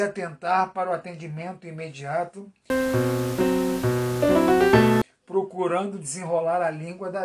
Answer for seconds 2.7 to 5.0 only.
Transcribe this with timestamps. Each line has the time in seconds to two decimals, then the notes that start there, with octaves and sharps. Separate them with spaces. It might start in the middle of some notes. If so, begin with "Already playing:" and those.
Already playing: C4 C5
2.93 B2
3.38 F#3 C4
3.83 B2
4.22 D4
4.29 F#3 C4
4.35 E4
4.48 F#4
4.61 G4
4.73 B2 A3 A4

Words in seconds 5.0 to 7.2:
procurando desenrolar a língua da